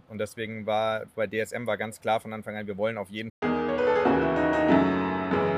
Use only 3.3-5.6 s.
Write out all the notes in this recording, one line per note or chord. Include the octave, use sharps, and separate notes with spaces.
E2 D#3 G#3 G#4
C#5
B4
A4
G#4
D#2 C#3 E3 F#4
E4
D#4
D#4
F#2 C#3 F#3 A3 E4
F#2 C#3 E3 G#3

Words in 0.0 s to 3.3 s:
Und deswegen war bei DSM war ganz klar von Anfang an, wir wollen auf jeden